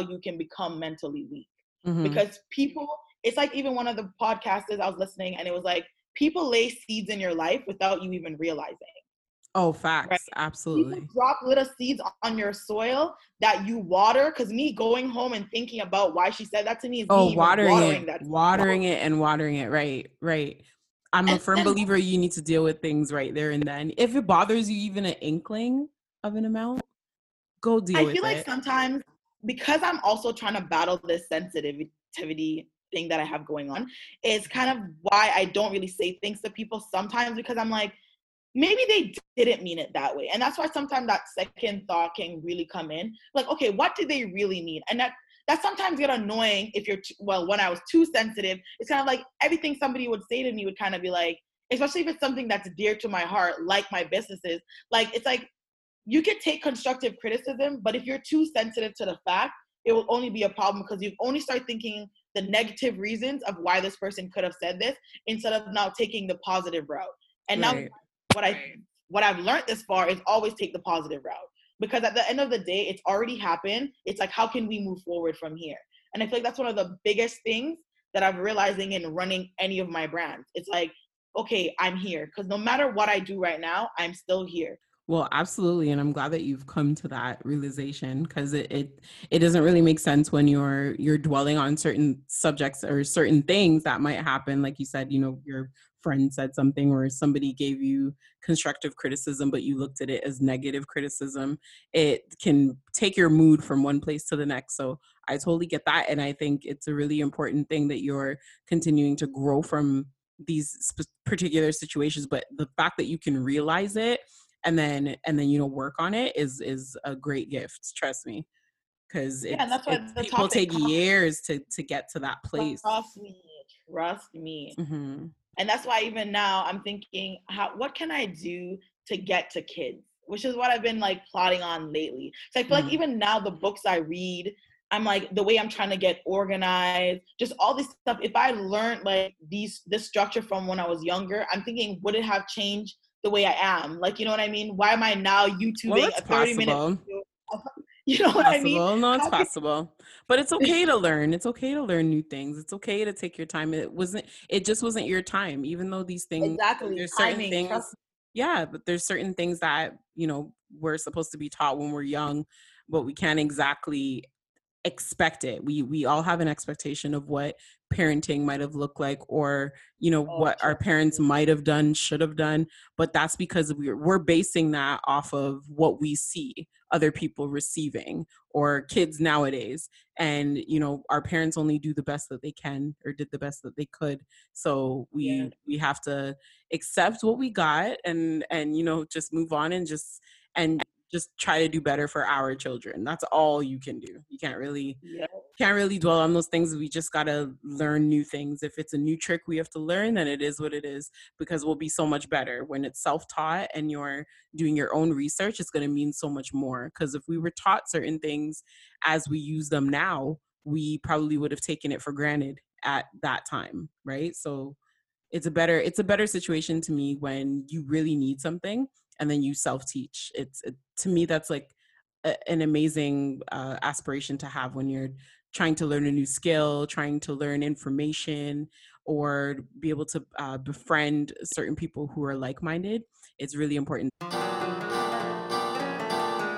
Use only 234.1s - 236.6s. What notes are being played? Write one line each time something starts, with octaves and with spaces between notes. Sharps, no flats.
F3
A#2 G3 B3 D4
F#3
A#1 F#3
G#3
A#2 G3 B3 D4
A3
A#3
A#1 A3
A#2 G3 B3 D4
C4
A#1 C#4
A3
A#2 G3 B3 D4
A3
G#3